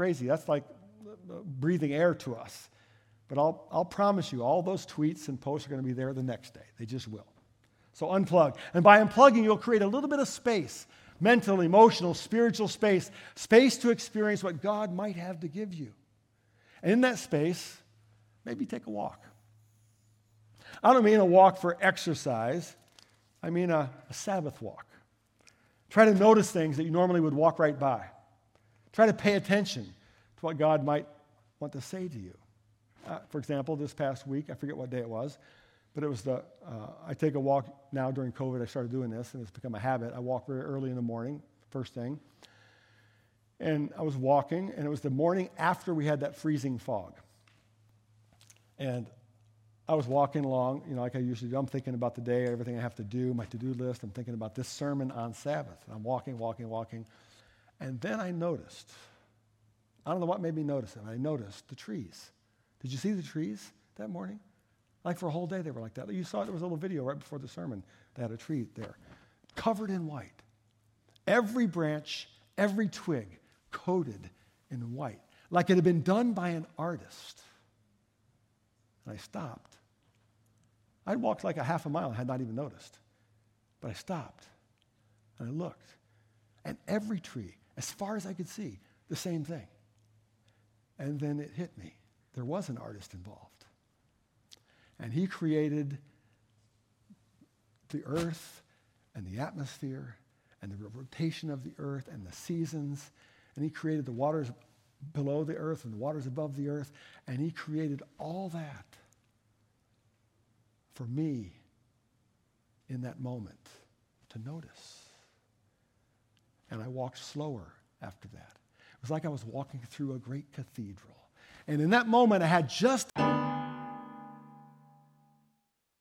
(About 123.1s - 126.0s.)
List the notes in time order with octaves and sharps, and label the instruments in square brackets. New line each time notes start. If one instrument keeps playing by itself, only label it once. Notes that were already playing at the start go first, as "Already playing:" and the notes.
[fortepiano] D2 D#3 B3 D4